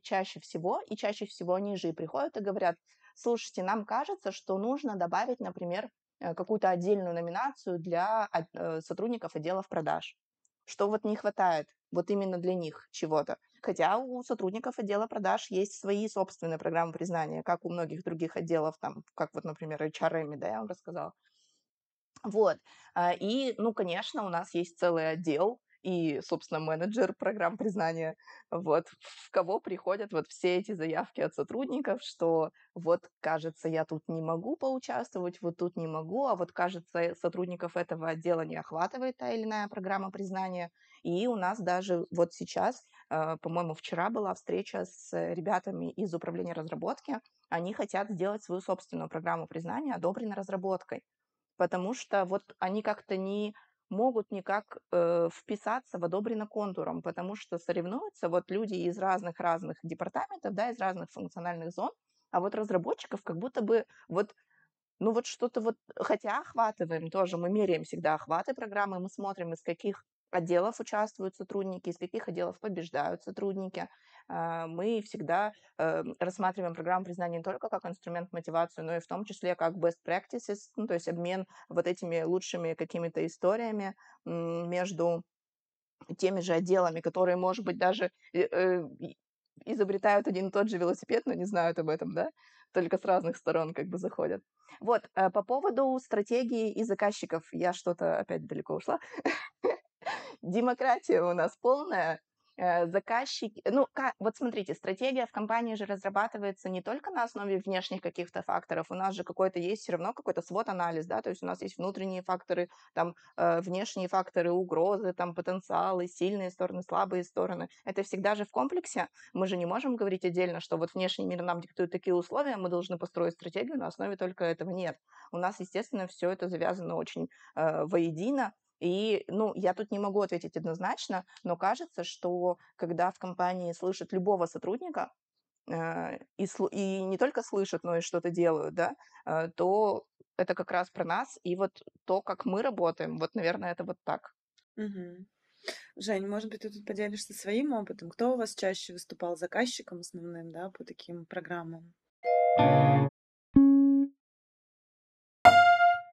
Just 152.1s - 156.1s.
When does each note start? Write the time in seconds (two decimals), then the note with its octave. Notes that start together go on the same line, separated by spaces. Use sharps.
152.24 B4 D#5 F5
152.59 A#2 C#3 D4
153.56 C#4
155.45 F5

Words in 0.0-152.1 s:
чаще всего, и чаще всего они же и приходят и говорят, слушайте, нам кажется, что нужно добавить, например, какую-то отдельную номинацию для э, сотрудников отделов продаж. Что вот не хватает вот именно для них чего-то. Хотя у сотрудников отдела продаж есть свои собственные программы признания, как у многих других отделов, там, как вот, например, HRM, да, я вам рассказала. Вот. А, и, ну, конечно, у нас есть целый отдел и, собственно, менеджер программ признания, вот, в кого приходят вот все эти заявки от сотрудников, что вот, кажется, я тут не могу поучаствовать, вот тут не могу, а вот, кажется, сотрудников этого отдела не охватывает та или иная программа признания. И у нас даже вот сейчас, э, по-моему, вчера была встреча с ребятами из управления разработки, они хотят сделать свою собственную программу признания, одобренной разработкой потому что вот они как-то не могут никак э, вписаться в одобрено контуром, потому что соревнуются вот люди из разных-разных департаментов, да, из разных функциональных зон, а вот разработчиков как будто бы вот ну вот что-то вот, хотя охватываем тоже, мы меряем всегда охваты программы, мы смотрим, из каких отделов участвуют сотрудники, из каких отделов побеждают сотрудники. А, мы всегда э, рассматриваем программу признания не только как инструмент мотивации, но и в том числе как best practices, ну, то есть обмен вот этими лучшими какими-то историями между теми же отделами, которые, может быть, даже э, э, изобретают один и тот же велосипед, но не знают об этом, да, только с разных сторон как бы заходят. Вот, по поводу стратегии и заказчиков, я что-то опять далеко ушла. демократия у нас полная, э, заказчики, ну, как, вот смотрите, стратегия в компании же разрабатывается не только на основе внешних каких-то факторов, у нас же какой-то есть все равно какой-то свод-анализ, да, то есть у нас есть внутренние факторы, там, э, внешние факторы, угрозы, там, потенциалы, сильные стороны, слабые стороны. Это всегда же в комплексе, мы же не можем говорить отдельно, что вот внешний мир нам диктует такие условия, мы должны построить стратегию, на основе только этого нет. У нас, естественно, все это завязано очень э, воедино, и, ну, я тут не могу ответить однозначно, но кажется, что когда в компании слышат любого сотрудника, э, и, и не только слышат, но и что-то делают, да, э, то это как раз про нас, и вот то, как мы работаем, вот, наверное, это вот так. Угу. Жень, может быть, ты тут поделишься своим опытом? Кто у вас чаще выступал заказчиком основным, да, по таким программам?